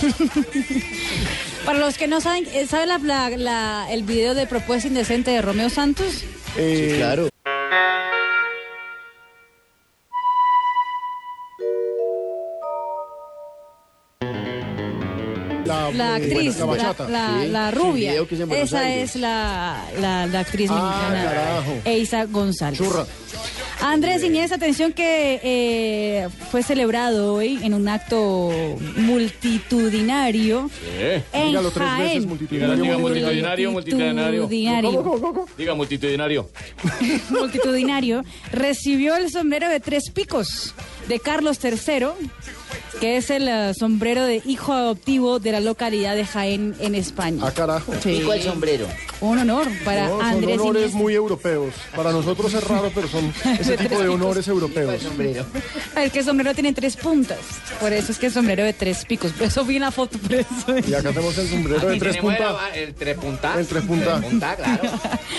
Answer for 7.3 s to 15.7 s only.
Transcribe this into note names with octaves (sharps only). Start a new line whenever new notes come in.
C#3
F#3
A#4
B5
F#4 A#4 D5
E5
D5 A#5 D#6
B2
G#2
B2
G#1
G#2
A#1
F#2
A2
F#2
D4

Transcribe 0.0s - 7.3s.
Para los que no saben, eh, ¿saben la, la- la- el video de Propuesta Indecente de Romeo Santos? Eh, Sí, claro.